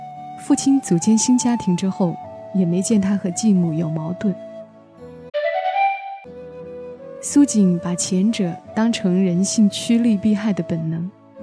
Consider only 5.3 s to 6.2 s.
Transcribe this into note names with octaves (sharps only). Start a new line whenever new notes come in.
D5
E5
F#5
F#5
G5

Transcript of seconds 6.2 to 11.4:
苏锦把前者当成人性趋利避害的本能，